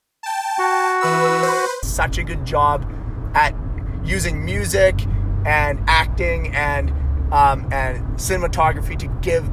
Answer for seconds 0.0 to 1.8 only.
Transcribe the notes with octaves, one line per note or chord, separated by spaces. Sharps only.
G5 A5
F#4
E3 B4 E6
B4 C5